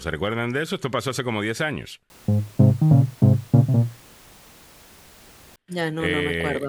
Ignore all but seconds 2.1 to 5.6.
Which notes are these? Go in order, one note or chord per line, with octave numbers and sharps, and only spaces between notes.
G#2
G#2 C3
D#3
A#2 C#3
G#2 C3
A#2 C#3
C3
A#2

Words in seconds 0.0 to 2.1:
¿Se recuerdan de eso? Esto pasó hace como 10 años.